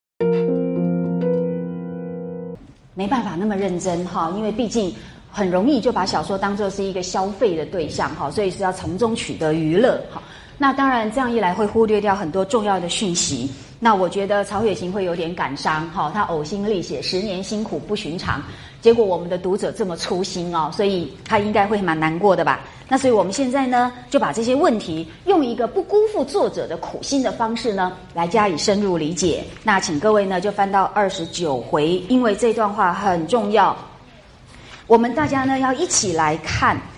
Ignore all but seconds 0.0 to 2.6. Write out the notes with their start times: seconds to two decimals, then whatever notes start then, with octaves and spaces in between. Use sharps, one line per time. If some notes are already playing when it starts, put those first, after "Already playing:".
0.20 F3 A#4
0.48 C4
0.76 F3
1.04 F3
1.21 B4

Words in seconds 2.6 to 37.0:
没办法那么认真哈，因为毕竟很容易就把小说当做是一个消费的对象哈，所以是要从中取得娱乐哈。那当然，这样一来会忽略掉很多重要的讯息。那我觉得曹雪芹会有点感伤，哈，他呕心沥血，十年辛苦不寻常，结果我们的读者这么粗心哦，所以他应该会蛮难过的吧？那所以我们现在呢，就把这些问题用一个不辜负作者的苦心的方式呢，来加以深入理解。那请各位呢，就翻到二十九回，因为这段话很重要，我们大家呢要一起来看，